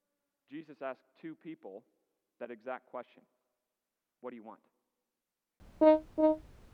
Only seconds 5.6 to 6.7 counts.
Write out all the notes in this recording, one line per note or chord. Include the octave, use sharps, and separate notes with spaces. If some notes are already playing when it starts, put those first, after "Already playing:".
D#4
D#4